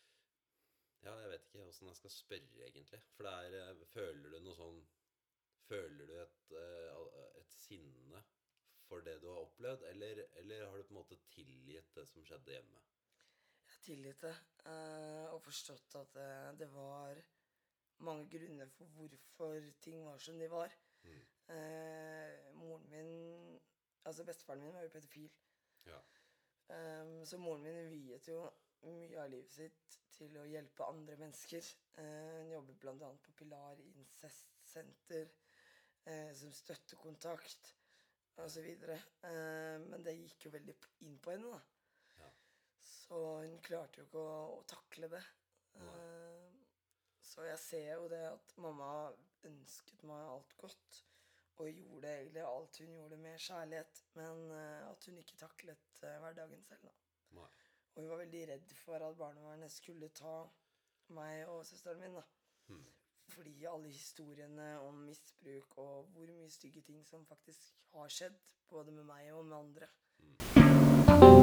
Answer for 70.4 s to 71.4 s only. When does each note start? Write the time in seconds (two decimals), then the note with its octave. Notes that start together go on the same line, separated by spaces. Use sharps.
70.56 D3 A#3 C#4
71.08 F2 D4
71.22 B2 G3 C4